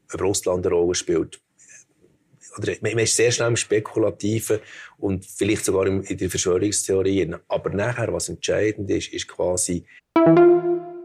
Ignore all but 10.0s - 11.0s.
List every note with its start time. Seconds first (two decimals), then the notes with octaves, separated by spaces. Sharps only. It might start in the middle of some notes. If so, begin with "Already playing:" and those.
10.16 E4
10.26 E3
10.37 F4